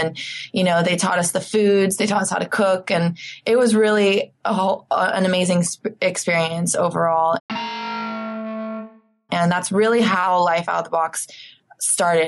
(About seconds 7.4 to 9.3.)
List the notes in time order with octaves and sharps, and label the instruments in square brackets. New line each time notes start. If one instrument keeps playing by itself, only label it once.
[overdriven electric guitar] A3 A#5